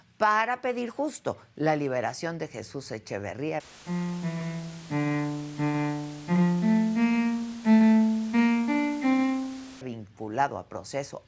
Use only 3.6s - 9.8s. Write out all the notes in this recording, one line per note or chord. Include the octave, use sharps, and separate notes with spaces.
F3
E3
D3
D3
F3
A3
A#3
A3
A#3
D4
C4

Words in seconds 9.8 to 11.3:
vinculado a proceso